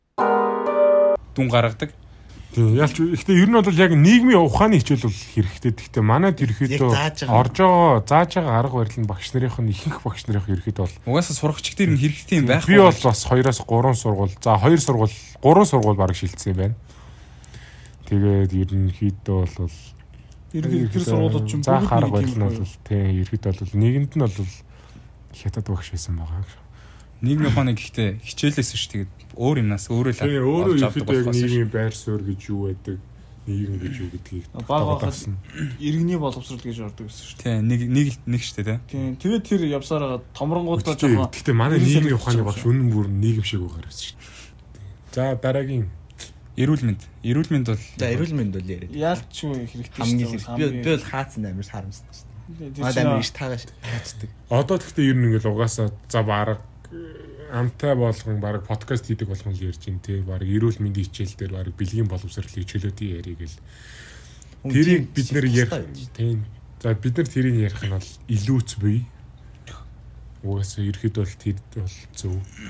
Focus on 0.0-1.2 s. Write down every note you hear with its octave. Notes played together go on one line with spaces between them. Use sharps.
G#3 B3 G4 A#4
D5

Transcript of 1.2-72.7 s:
дүн гаргадаг. Тийм. Яалч ихтэй ер нь бол яг нийгмийн ухааны хичээл бол хэрэгтэй. Гэхдээ манайд ерөөхдөө Яг зааж байгаа. орж байгаа зааж байгаа арга барил нь багш нарын нь ихэнх багш нарын ерөөхдөө бол Угаасаа сурагчид тэр нь хэрэгтэй юм байх. Би бол бас 2-оос 3 сургууль. За 2 сургууль, 3 сургууль баг шилжсэн юм байна. Тэгээд ерөнхийдөө бол тэр сургуулиуд ч юм за бүгд нэг барил нь тийм бол тий ерөнхийдөө бол нэгэнд нь бол хятад багш байсан байгаа. Нийгмийн ухааны гэхдээ хичээлээс шүү тэгээд өөр юмнаас өөрөө л олж авдаг болохоос нийгмийн байр суурь гэж юу байдаг, нийгэм гэж юу гэдгийг Баг тогтооод багахад авсан. иргэний боловсрол гэж ордог гэсэн шүү дээ. Тий нэг нэг нэг шүү дээ. Тийм. Тэгээд тэр явсаар байгаа томронгуудаа Гэхдээ жоохон гэхдээ манай нийгмийн ухааны багш үнэн бүр нийгэм шиг байгаа гэсэн шүү дээ. За дараагийн Эрүүл мэнд. Эрүүл мэнд бол За эрүүл мэнд бол яриад. яалчгүй хэрэгтэй Хамгийн шүү хэрэг. Би би бол хаацсан амар харамсдаг шүү дээ. дээ. Маад амар иш таагаш хаацдаг. Одоо тэгтээ ер нь ингээл угаасаа за баг амтай болгон баг подкаст хийдэг болгон л ярьж ин тий баг эрүүл мэндийн хичээл дээр баг бэлгийн боловсролын хичээлүүдийн яриг л тэрийг бид нэр ярих тий за бид нар тэрийг ярих нь бол илүүц буй угаасаа ерхэд бол тэр бол зөв